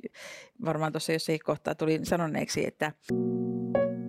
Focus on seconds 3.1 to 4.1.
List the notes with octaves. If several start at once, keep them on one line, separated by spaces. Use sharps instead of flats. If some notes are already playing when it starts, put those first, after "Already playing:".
Already playing: B2 F#3 A#3
C#5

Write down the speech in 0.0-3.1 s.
varmaan tuossa jossain kohtaa tuli sanoneeksi, että